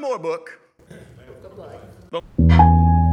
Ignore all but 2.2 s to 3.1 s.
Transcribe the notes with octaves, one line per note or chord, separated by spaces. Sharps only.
E2
G#5